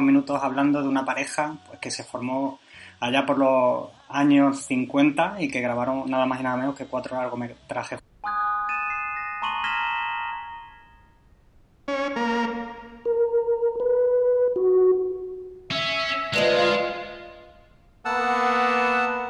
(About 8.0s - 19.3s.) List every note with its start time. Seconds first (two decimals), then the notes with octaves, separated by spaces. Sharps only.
8.24 G#5 C6 D#6 F#6 G#6
8.69 A6 D#7 E7
8.90 C7
9.16 A#6
9.42 A5 A#5 C6 C#6 D#7 F#7
9.64 F6 G#6 A#6 B6 E7 G7
11.88 C#4
12.16 A#3
13.05 A#4
13.80 B4
14.56 F#4
15.71 C#4 E5
16.34 D2 G#3 F4 B4 D#5
18.05 A#3 B3 F#5 A5 E6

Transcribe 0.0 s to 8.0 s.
minutos hablando de una pareja pues, que se formó allá por los años 50 y que grabaron nada más y nada menos que cuatro largometrajes